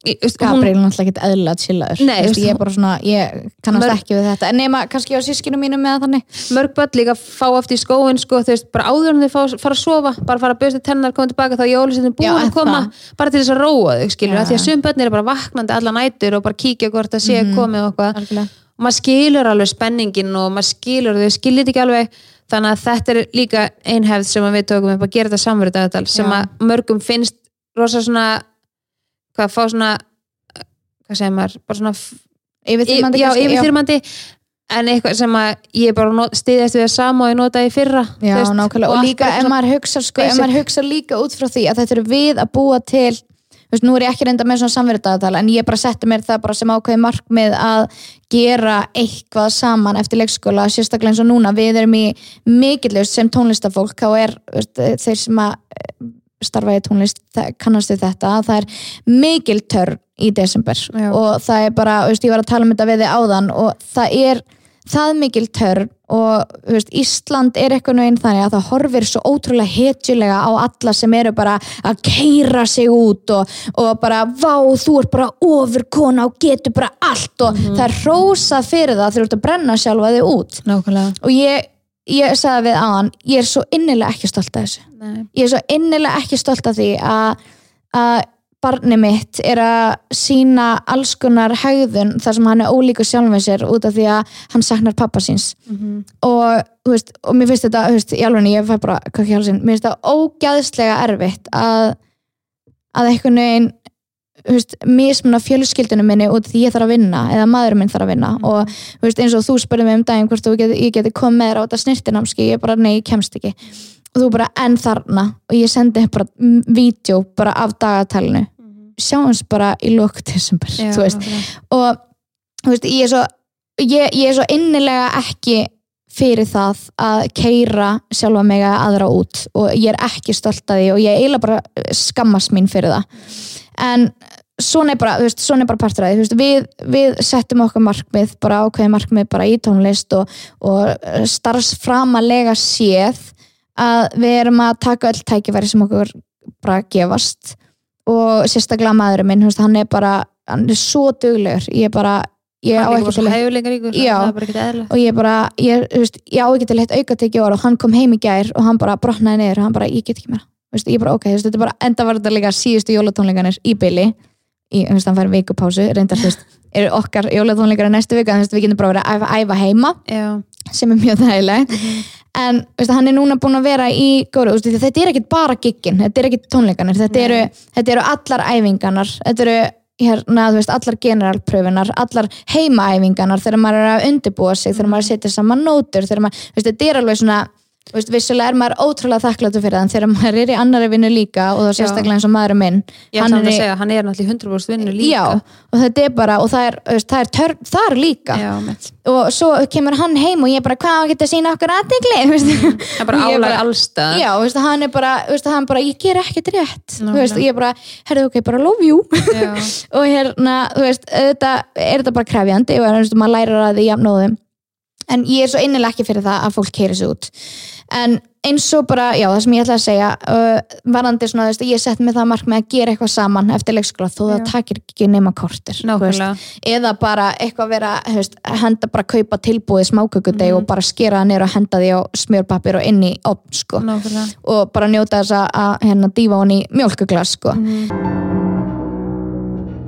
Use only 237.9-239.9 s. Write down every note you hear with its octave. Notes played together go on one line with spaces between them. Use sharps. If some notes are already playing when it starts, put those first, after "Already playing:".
Already playing: G1 F#2 E3 G3 C5 A5
G1 A5
F#2 E3 G3
B1
B2 F#3
B1
B2 F#3
E1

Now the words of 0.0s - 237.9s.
Gabriel er náttúrulega chillaður. Nei, Þú veist, veist, ég er bara svona, ég kannast Mörg- ekki við þetta. En nema kannski á sískinu mínu með þannig. Mörg börn líka fá oft í skóin sko, þú veist, bara áður en þau fara að sofa bara fara að byrja tennar, koma tilbaka þá jólusveitin búin Já, að koma, það- bara til þess að róa þau skilur, því að sum börn eru bara vaknandi alla nætur og bara kíkja hvort það sé komið og eitthvað. Algjörlega. og maður skilur alveg spenningin og maður skilur þau skilir þetta ekki alveg þannig að þetta er líka einhefð sem við tökum upp að gera þetta samverðu sem Já. að mörgum finnst rosa svona hvað fá svona hvað segir maður, bara svona Yfirþyrmandi já, yfirþyrmandi en eitthvað sem að ég bara stiðist við að sama og ég notaði í fyrra Já, veist, og líka ef maður hugsa sko, ef maður hugsa líka út frá því að þetta eru við að búa til þú veist, nú er ég ekki reynda með svona samverðdagatala en ég bara setti mér það bara sem ákveði markmið að gera eitthvað saman eftir leikskóla, sérstaklega eins og núna við erum í mikillust sem tónlistafólk þá er veist, þeir sem að eh, starfa í tónlist, það- kannast við þetta að það er mikil törn í desember Já. og það er bara, þú veist, ég var að tala um þetta við þig áðan og það er það mikil törn og veist, Ísland er eitthvað einn þannig að það horfir svo ótrúlega hetjulega á alla sem eru bara að keira sig út og, og bara vá, þú ert bara ofurkona og getur bara allt. Og það er rósað fyrir það þegar þú ert að brenna sjálfa þig út. Nákvæmlega. Og ég, ég sagði við aðan ég er svo innilega ekki stolt af þessu. Nei. ég er svo innilega ekki stolt af því að barni mitt er að sína alls konar hegðun þar sem hann er ólíku sjálfum sér út af því að hann saknar pappa síns. Og, þú veist, og mér finnst þetta veist, í alveg ég fæ bara kakki hálsinn. Mér finnst þetta ógæðslega erfitt að að þú veist, mismunna fjölskyldunum minni út því ég þarf að vinna eða maðurinn minn þarf að vinna. Og þú veist, eins og þú spurði mig um daginn hvort þú geti, ég geti komið með þér á þetta snirtinámski ég bara, nei, ég kemst ekki og þú bara, enn þarna og ég sendi bara mm, vídeo bara af dagatalinu. Sjáumst bara í lók desember, Já, þú veist. nákvæmlega. og þú veist, ég er svo ég, ég er svo innilega ekki fyrir það að keira sjálfa mig að aðra út og ég er ekki stolt að því og ég eiginlega bara skammast mín fyrir það. En svona er bara, veist, svona er bara þú veist, við, við settum okkur markmið bara ákveðið markmið bara í tónlist og, og starfsframalega séð að við erum að taka öll tækifæri sem okkur bara gefast. Og sérstaklega maðurinn minn, hann er bara hann er svo duglegur, ég er bara ég á er ekki til Já. það er bara og ég ég, veist, ég á ekki til eitt auka tekið orð. Og hann kom heim í gær og hann bara brotnaði niður. Og hann bara, ég get ekki Þú veist, ég bara, ok, veist, þetta er bara, enda var þetta líka síðustu jólatónleikanir í byli í, hann fær vikupásu, reyndar, eru okkar jólatónleikar næstu vika, við getum bara verið að æfa, æfa heima. Já, sem er mjög þægilegt en veist, hann er núna búin að vera í góru, veist, þetta er ekkit bara giggin þetta er ekkit tónleikanir, þetta eru, þetta eru allar æfinganar, þetta eru hérna, veist, allar generalpröfunar allar heimaæfinganar þegar maður er að undirbúa sig, þegar maður að setja saman nótur þegar maður, þetta er alveg svona veist, vissulega er maður ótrúlega þakkláttu fyrir það en þegar maður er í annari vinnu líka og þá sérstaklega eins og maðurinn minn ég hann er að í- segja, hann er náttúrulega 100% vinnu líka. Já, og þetta er bara, og það er, veist, það er törn þar líka. Já og svo kemur hann heim og ég bara, hvað á að sína okkur aðtegli það er bara bara- allstað já, veist, hann er bara, hann bara ég ger ekkert rétt. Veist, ég bara, herðu ok, bara love you. Já. og hérna, þú veist, þetta er þetta bara krefjandi og maður lærir að því jafnóðum. En ég er svo innilega ekki fyrir það að fólk keiri sig út en eins og bara, já, það sem ég ætla að segja uh, varandi svona, þú veist, ég sett mig það markmið að gera eitthvað saman eftir leikskóla þó það takir ekki nema kortir eða bara eitthvað vera veist, henda bara kaupa tilbúið smákökudeg og bara skera það niður og henda því á smjörpappir og inn í opn sko. Og bara njóta þess að- að hérna dífa hann í mjölkuglas sko.